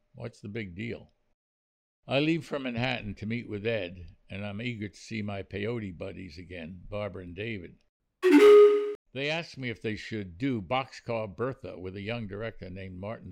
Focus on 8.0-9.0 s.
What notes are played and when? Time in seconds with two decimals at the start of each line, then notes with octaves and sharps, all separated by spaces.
8.23 F#4
8.31 D4
8.39 G#4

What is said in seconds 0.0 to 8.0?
What's the big deal? I leave for Manhattan to meet with Ed, and I'm eager to see my peyote buddies again, Barbara and David.